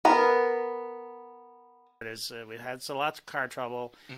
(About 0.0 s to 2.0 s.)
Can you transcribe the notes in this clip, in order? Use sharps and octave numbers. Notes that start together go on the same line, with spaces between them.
B3 A#4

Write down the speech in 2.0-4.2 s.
There's uh, we had so lots of car trouble.